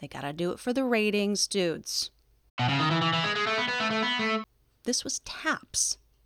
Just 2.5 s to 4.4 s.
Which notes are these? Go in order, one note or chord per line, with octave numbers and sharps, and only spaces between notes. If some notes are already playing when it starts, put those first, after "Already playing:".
B2
C#3
D#3
E3
E3
E3
G#3
G#3
A3
B3
B3
A3
A3
B3
A3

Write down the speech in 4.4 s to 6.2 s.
This was Taps.